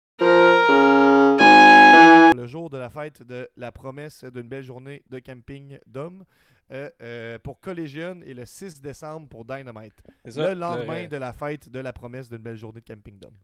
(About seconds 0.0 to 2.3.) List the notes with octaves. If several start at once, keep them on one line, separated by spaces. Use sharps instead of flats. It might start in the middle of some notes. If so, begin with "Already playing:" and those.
F3 A#4
C#3
G#1 G#5
E3